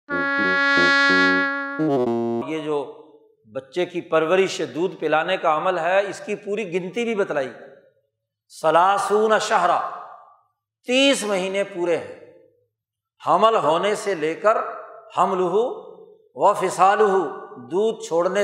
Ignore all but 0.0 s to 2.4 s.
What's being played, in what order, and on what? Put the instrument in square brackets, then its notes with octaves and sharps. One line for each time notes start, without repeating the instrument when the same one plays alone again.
[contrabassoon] F2 [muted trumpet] C#4
[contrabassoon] G#2
F#2
F2
F#2
D#3
C#3
B2
A#2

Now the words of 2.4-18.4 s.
یہ جو بچے کی پرورش دودھ پلانے کا عمل ہے، اس کی پوری گنتی بھی بتلائی۔ سلاسون شہرا۔ تیس مہینے پورے ہیں۔ حمل ہونے سے لے کر حمل ہو و فسال ہو دودھ چھوڑنے